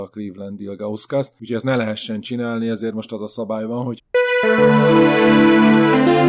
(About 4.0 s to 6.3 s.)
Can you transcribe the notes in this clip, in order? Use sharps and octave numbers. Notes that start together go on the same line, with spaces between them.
B4
B4
A3
D3
A3
E4
D3
A3
A3
B4
D3
D3
C4
F4